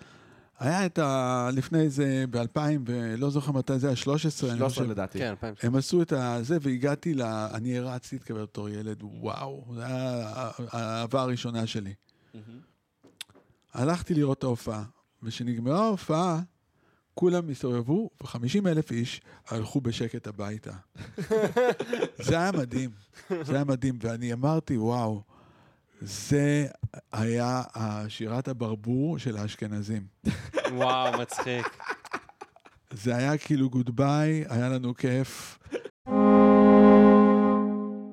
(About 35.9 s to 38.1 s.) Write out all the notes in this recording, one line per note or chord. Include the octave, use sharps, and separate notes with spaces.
G#3 C4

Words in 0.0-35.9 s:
היה את ה... לפני זה, ב-2000, ולא זוכר מתי זה היה, 13, אני 13 חושב. לדעתי. כן, אלפיים. הם עשו את הזה, והגעתי ל... אני הרצתי את כוורת בתור ילד, וואו, זה היה האהבה הראשונה שלי. הלכתי לראות את ההופעה, וכשנגמרה ההופעה, כולם הסתובבו, ו-50 אלף איש הלכו בשקט הביתה. זה היה מדהים, זה היה מדהים, ואני אמרתי, וואו, זה היה שירת הברבור של האשכנזים. וואו, מצחיק. זה היה כאילו גוד ביי, היה לנו כיף.